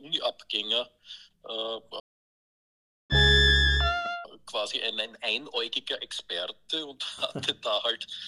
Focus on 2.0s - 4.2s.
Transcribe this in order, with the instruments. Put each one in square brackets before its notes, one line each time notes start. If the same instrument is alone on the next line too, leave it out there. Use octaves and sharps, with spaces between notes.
[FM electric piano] C#2 G#4 [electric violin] G#6 A6
[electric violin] F5